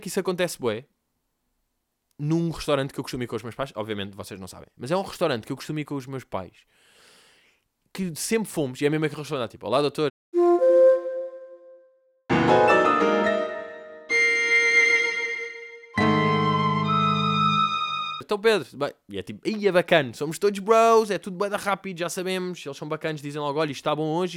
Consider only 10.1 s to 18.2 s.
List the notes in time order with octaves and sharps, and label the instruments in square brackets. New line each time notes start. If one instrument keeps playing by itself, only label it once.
[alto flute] F4
C5
[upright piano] C#2 F#2 A#2 E3 B3
F#4 A4 B4 C5 D#5 G#5
F#3 D#4 D5 E6 A6 E7
A#3 D4 D#6 E6
F#3 G#3 A#3 D#4 A#4
D#4 E5 A#6
[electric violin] A#4 C7
[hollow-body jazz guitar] G#2 D#3 [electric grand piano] A3 B6 [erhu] C6
[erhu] D#6 [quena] E6